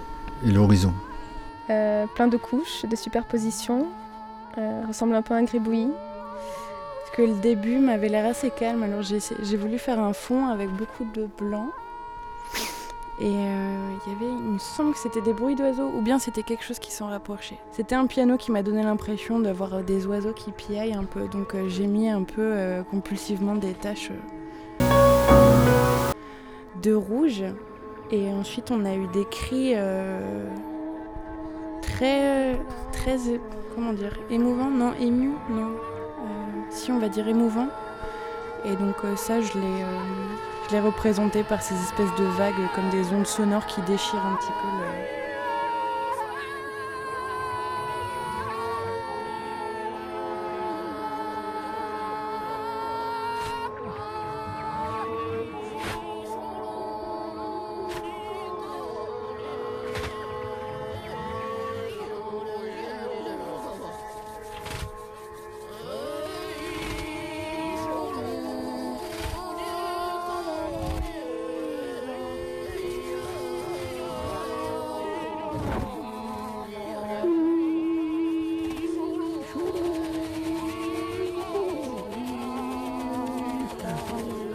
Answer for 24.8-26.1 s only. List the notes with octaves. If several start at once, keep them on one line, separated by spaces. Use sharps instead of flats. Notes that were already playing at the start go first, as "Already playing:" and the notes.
Already playing: B1 B2 C#5
C#5
C#2 B2 C#5
B4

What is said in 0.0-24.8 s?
et, et l'horizon. Euh, plein de couches, de superpositions. Euh, ressemble un peu à un gribouillis. Que le début m'avait l'air assez calme, alors j'ai voulu faire un fond avec beaucoup de blanc. Et euh, il y avait, il me semble que c'était des bruits d'oiseaux, ou bien c'était quelque chose qui s'en rapprochait. C'était un piano qui m'a donné l'impression d'avoir euh, des oiseaux qui piaillent un peu, donc euh, j'ai mis un peu compulsivement des taches